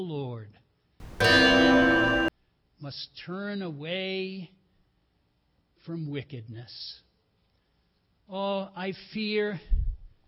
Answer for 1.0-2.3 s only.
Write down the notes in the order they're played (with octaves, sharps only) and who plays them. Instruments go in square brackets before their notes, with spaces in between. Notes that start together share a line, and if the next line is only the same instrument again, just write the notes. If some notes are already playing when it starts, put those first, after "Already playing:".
[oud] A#2 E3 [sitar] B3 [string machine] C4 E4 D5 [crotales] G6 F7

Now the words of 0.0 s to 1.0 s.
Lord